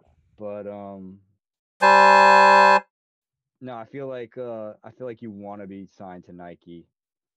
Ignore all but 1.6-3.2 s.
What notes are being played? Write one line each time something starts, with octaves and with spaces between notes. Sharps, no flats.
G3 C5 G#5 A5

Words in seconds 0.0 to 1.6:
But um,